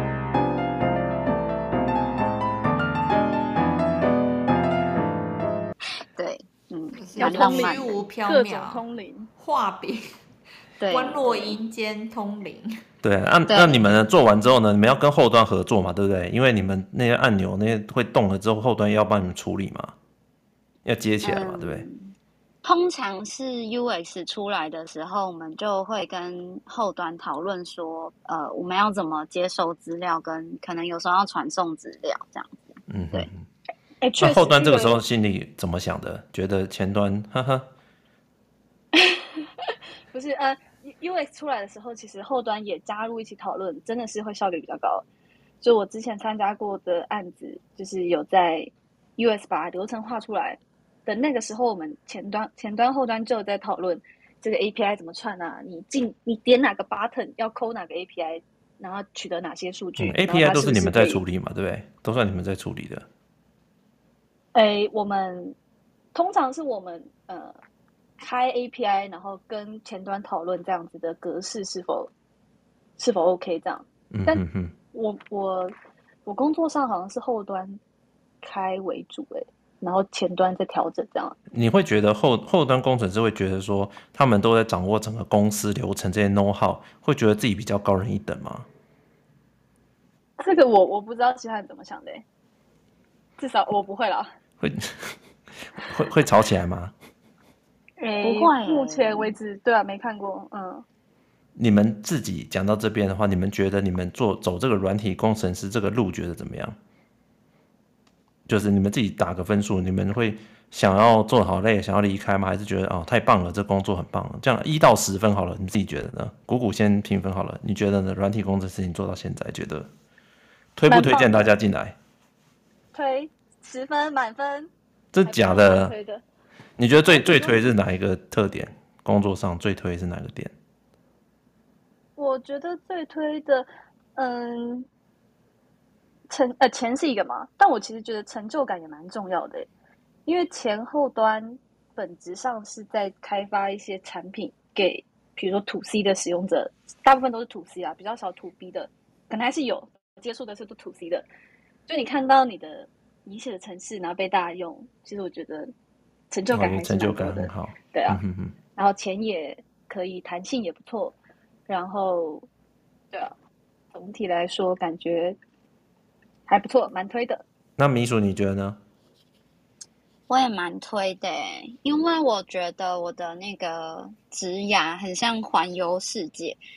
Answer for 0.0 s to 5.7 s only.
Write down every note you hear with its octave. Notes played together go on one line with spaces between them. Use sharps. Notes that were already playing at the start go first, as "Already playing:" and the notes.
Already playing: C2 C3 G#3
C3 F3 B3 D4 G#5
F5
C2 C3 F3 G#3 C4 F5
D5
E5
C2 C3 E3 A3 D5
E5
C2 B2 G#3 C4 F5
A5
G#5
A2 G#3 C4 A5
B5
E2 D3 A3 D4 D6
F6
A5
B2 G#3 D4 G#5
A5
F2 E3 B3 D4 G#5
E5
B2 G#3 B3 D5
F2 C3 F3 B3 G#5
F5
E5
F5
G#2 E3 A3 D4
G#2 F3 G#3 E5